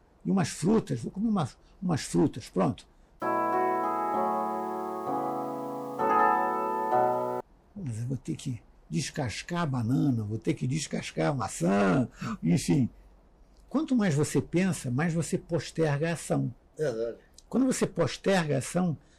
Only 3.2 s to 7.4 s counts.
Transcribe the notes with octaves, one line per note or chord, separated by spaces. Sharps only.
B2 F#3 A3 E4
F#4
G#4
A2 F#3 A3
C#3 E3 B3
A2 F#3 B3 A4
G#4
A4
B2 F#3 B3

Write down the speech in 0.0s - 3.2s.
e umas frutas, vou comer umas, umas frutas, pronto.